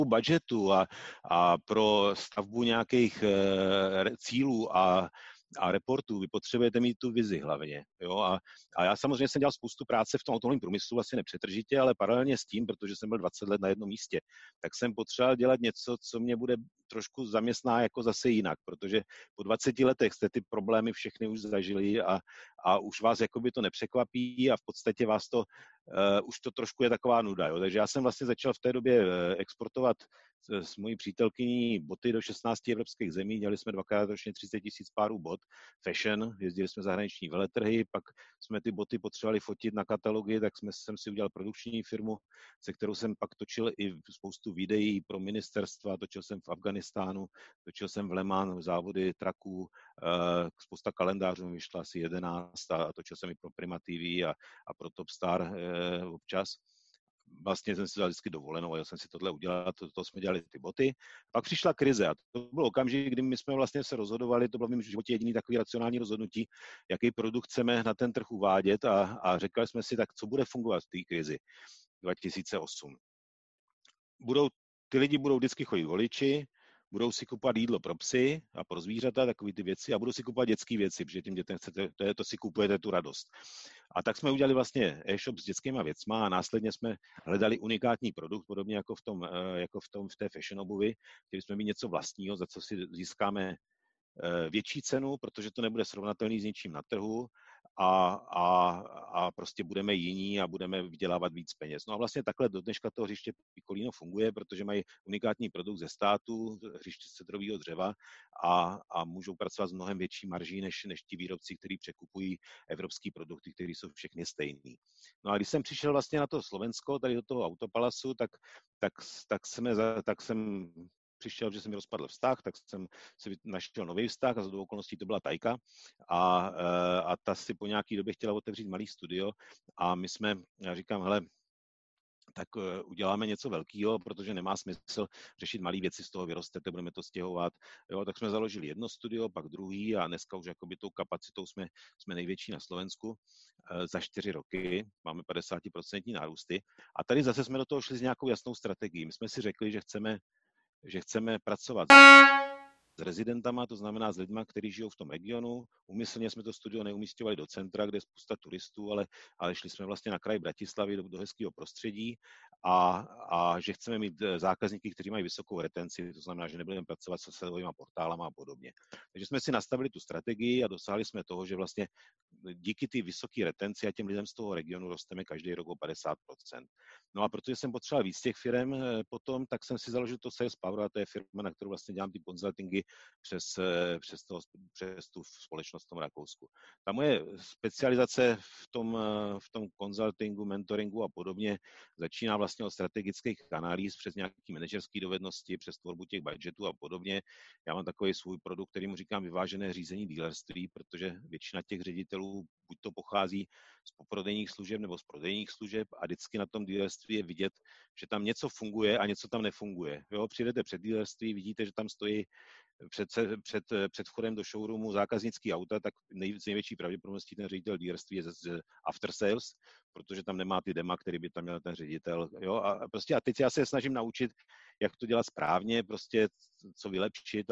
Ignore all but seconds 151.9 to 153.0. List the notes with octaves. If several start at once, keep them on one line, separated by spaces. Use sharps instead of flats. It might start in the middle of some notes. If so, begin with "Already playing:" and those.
Already playing: C#4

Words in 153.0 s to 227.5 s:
s rezidentama, to znamená s lidmi, kteří žijou v tom regionu. Umyslně jsme to studio neumístěvali do centra, kde je spousta turistů, ale, ale šli jsme vlastně na kraj Bratislavy do, do hezkého prostředí a, a že chceme mít eh, zákazníky, kteří mají vysokou retenci, to znamená, že nebudeme pracovat se sledovými portálama a podobně. Takže jsme si nastavili tu strategii a dosáhli jsme toho, že vlastně díky ty vysoké retenci a těm lidem z toho regionu rosteme každý rok o 50%. No a protože jsem potřeboval víc těch firm eh, potom, tak jsem si založil to Sales Power a to je firma, na kterou vlastně dělám ty konzultingy přes, eh, přes, to, přes tu společnost v tom Rakousku. Ta moje specializace v tom, eh, v tom konzultingu, mentoringu a podobně začíná vlastně od strategických analýz přes nějaké manažerské dovednosti, přes tvorbu těch budgetů a podobně. Já mám takový svůj produkt, který mu říkám vyvážené řízení dealerství, protože většina těch ředitelů buď to pochází z poprodejních služeb nebo z prodejních služeb a vždycky na tom dealerství je vidět, že tam něco funguje a něco tam nefunguje. Jo, přijdete před dealerství, vidíte, že tam stojí před, před, před vchodem do showroomu zákaznický auta, tak nej, z největší pravděpodobností ten ředitel dealerství je z, z after sales, protože tam nemá ty dema, který by tam měl ten ředitel. Jo? A, prostě, a teď já se snažím naučit, jak to dělat správně, prostě co vylepšit